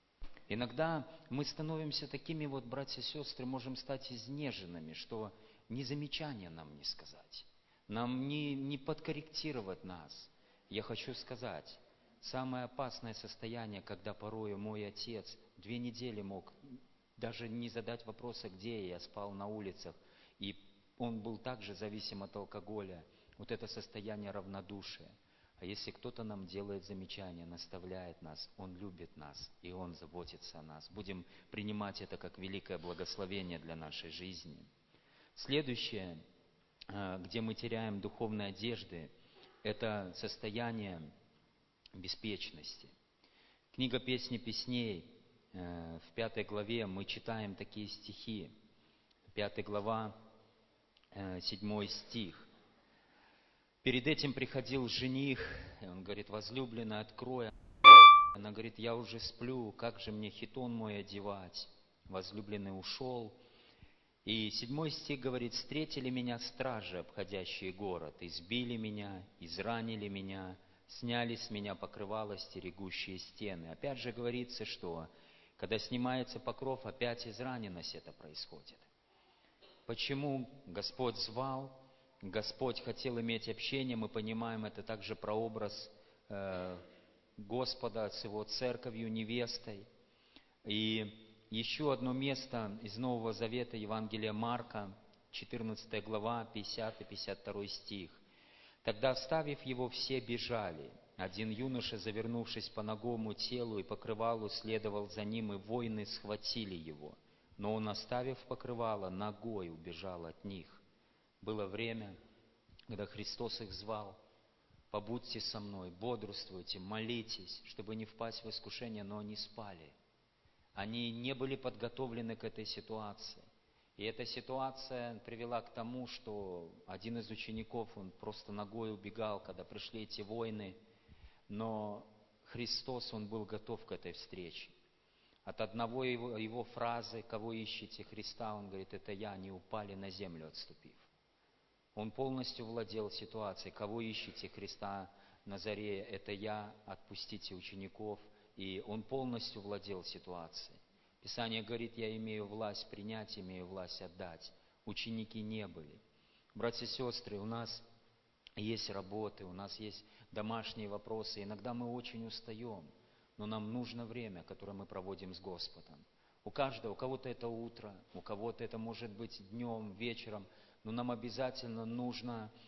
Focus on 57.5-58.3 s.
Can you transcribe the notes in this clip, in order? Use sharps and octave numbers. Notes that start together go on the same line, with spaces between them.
D6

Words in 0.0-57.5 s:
Иногда мы становимся такими вот, братья и сестры, можем стать изнеженными, что ни замечания нам не сказать, нам не, не подкорректировать нас. Я хочу сказать, самое опасное состояние, когда порою мой отец две недели мог даже не задать вопроса, где я, я спал на улицах, и он был также зависим от алкоголя– вот это состояние равнодушия. А если кто-то нам делает замечание, наставляет нас, Он любит нас, и Он заботится о нас. Будем принимать это как великое благословение для нашей жизни. Следующее, э, где мы теряем духовные одежды, это состояние беспечности. Книга «Песни песней» э, в пятой главе мы читаем такие стихи. Пятая глава, э, седьмой стих– Перед этим приходил жених, и он говорит, возлюбленная, открой.